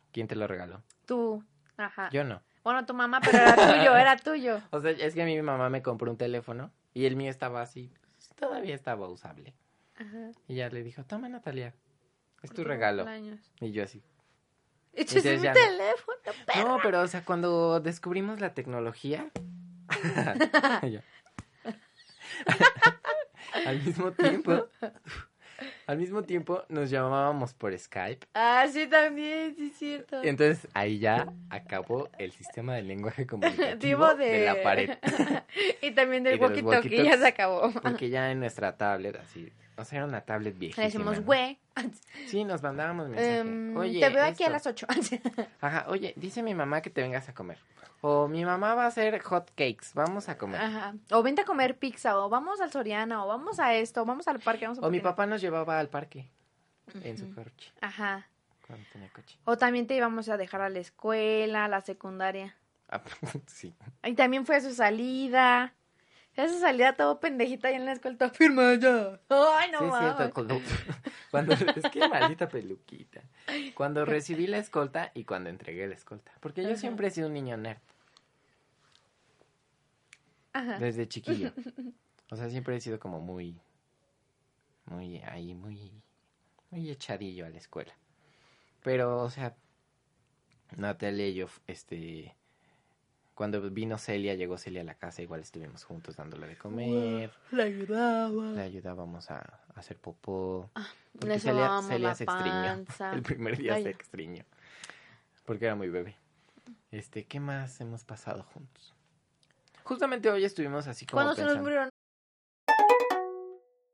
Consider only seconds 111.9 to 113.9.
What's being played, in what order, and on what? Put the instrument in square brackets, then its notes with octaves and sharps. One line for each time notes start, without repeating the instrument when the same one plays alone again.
[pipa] A5
G#4
B4
B4
F#4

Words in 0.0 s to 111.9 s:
¿quién te lo regaló? Tú, ajá. Yo no. Bueno, tu mamá, pero era tuyo, era tuyo. O sea, es que a mí mi mamá me compró un teléfono y el mío estaba así, pues, todavía estaba usable. Ajá. Y ya le dijo, toma Natalia, es tu regalo. Y yo así. Es Entonces mi teléfono, perra. No, pero o sea, cuando descubrimos la tecnología, al mismo tiempo, al mismo tiempo nos llamábamos por Skype. Ah, sí, también, sí, es cierto. Entonces ahí ya acabó el sistema del lenguaje comunicativo de... de... la pared. y también del Y walkie-talkie, ya se acabó. Porque ya en nuestra tablet, así, o sea, era una tablet Le viejísima. decimos, ¿no? güey, Sí, nos mandábamos mensajes. em, Oye, te veo aquí a esto. las 8. Ajá, oye, dice mi mamá que te vengas a comer. O mi mamá va a hacer hot cakes, vamos a comer. Ajá. O vente a comer pizza, o vamos al Soriana, o vamos a esto, o vamos al parque, vamos a O mi papá nos llevaba al parque en su coche, Ajá. cuando tenía coche. O también te íbamos a dejar a la escuela, a la secundaria. Ah, sí. Y también fue a su salida. Esa salida todo pendejita ahí en la escuela, todo firma ya. Ay, no sí, es mames. cierto. Cuando, cuando- es que maldita peluquita. Cuando recibí la escolta y cuando entregué la escolta. Porque yo Ajá. siempre he sido un niño nerd, Ajá. desde chiquillo. O sea, siempre he sido como muy, muy ahí, muy, muy echadillo a la escuela. Pero, o sea, Natalia y yo, este, cuando vino Celia, llegó Celia a la casa, igual estuvimos juntos dándole de comer. La ayudaba. Le ayudábamos a, a hacer popó. le Porque Celia, Celia la se extriñó. El primer día Ay. se extriñó. Porque era muy bebé. Este, ¿qué más hemos pasado juntos? Justamente hoy estuvimos así como Cuando se nos murieron